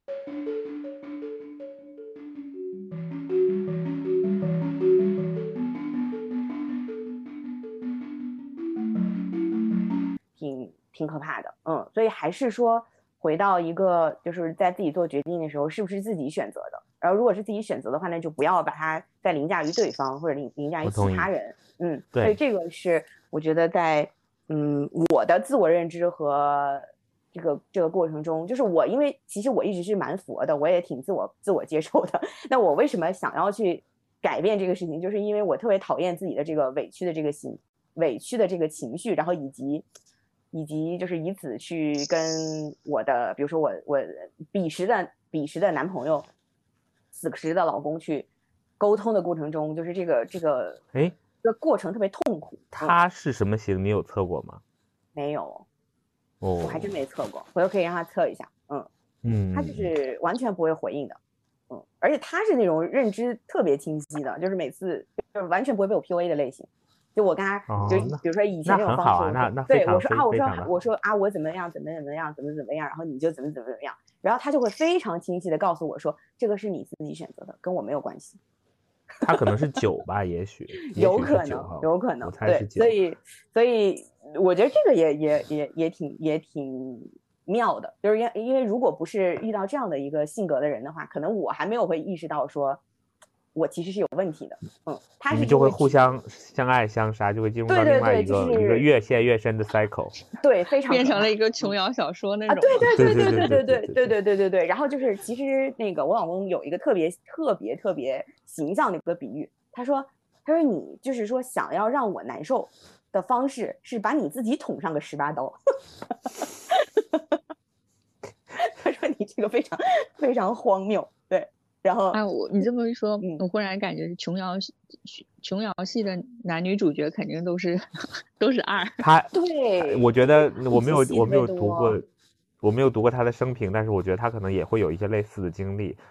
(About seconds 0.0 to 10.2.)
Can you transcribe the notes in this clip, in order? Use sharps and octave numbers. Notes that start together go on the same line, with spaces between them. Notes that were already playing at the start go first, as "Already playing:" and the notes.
C#5
D4
A4
D4
C#5
D4
A4
D4
C#5
D4
A4
D4
C#4
F#4
G3
E3
C#4
F#4
G3
E3
C#4
F#4
G3
E3
C#4
F#4
G3
E3
A4
B3
D4
B3
A4
B3
D4
B3
A4
B3
D4
B3
A4
B3
D4
B3
C#4
E4
A3
F#3
C#4
E4
A3
F#3
C#4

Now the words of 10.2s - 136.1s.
挺挺可怕的，嗯，所以还是说回到一个就是在自己做决定的时候，是不是自己选择的？然后如果是自己选择的话，那就不要把它再凌驾于对方或者凌凌驾于其他人，嗯，对所以这个是我觉得在嗯我的自我认知和这个这个过程中，就是我因为其实我一直是蛮佛的，我也挺自我自我接受的。那我为什么想要去改变这个事情，就是因为我特别讨厌自己的这个委屈的这个心，委屈的这个情绪，然后以及以及就是以此去跟我的，比如说我我彼时的彼时的男朋友，此时的老公去沟通的过程中，就是这个这个哎，这个过程特别痛苦。嗯他是什么型？你有测过吗？没有，哦，我还真没测过，回头可以让他测一下。嗯。嗯，他就是完全不会回应的，嗯，而且他是那种认知特别清晰的，就是每次 就是完全不会被我 PUA 的类型。就我跟他，就比如说以前那种方式，对我说啊，我说我说啊，我怎么样怎么怎么样怎么怎么样，然后你就怎么怎么怎么样，然后他就会非常清晰的告诉我说，这个是你自己选择的，跟我没有关系。他可能是酒吧，也许 有可能，有可能对所以所以我觉得这个也也也也挺也挺妙的，就是因因为如果不是遇到这样的一个性格的人的话，可能我还没有会意识到说，我其实是有问题的，嗯，他是你们就会互相相爱相杀，就会进入对对到另外一对就是个一个越陷越深的 cycle。对非常变成了一个琼瑶小说那啊，种。对对对对对对对对对对对对对对对。然后就是，其实那个我老公有一个特别特别特别形象的一个比喻，他说，他说你就是说想要让我难受的方式是把你自己捅上个十八刀。他说你这个非常非常荒谬，对。然后哎，我你这么一说嗯，我忽然感觉琼瑶系琼瑶系的男女主角肯定都是都是二。他，对，我觉得我没有我没有读过，我没有读过他的生平，但是我觉得他可能也会有一些类似的经历，